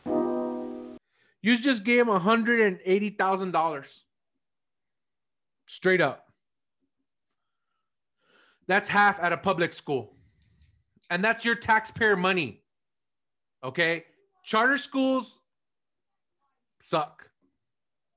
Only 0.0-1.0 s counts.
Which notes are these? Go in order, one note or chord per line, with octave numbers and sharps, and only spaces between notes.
B3 D#4 F4 G4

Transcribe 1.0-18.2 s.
You just gave him one hundred and eighty thousand dollars. Straight up. That's half at a public school and that's your taxpayer money. Okay. Charter schools suck.